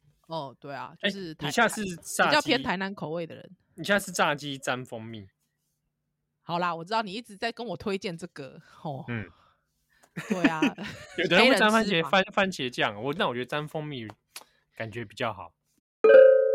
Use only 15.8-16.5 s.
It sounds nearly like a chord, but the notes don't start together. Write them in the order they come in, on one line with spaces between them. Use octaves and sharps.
A4 C#5 C5